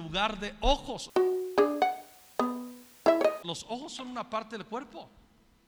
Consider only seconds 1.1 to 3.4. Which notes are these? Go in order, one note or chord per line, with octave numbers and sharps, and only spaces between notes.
F#4
D4 G#4
F#5
B3
E4 E5
C#5 D#5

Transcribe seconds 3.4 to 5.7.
Los ojos son una parte del cuerpo.